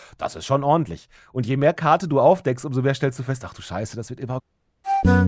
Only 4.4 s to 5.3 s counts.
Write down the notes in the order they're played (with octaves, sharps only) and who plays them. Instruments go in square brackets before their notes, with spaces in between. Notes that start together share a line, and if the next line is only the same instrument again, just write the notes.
[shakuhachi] G5
[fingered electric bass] F#2 [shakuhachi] B3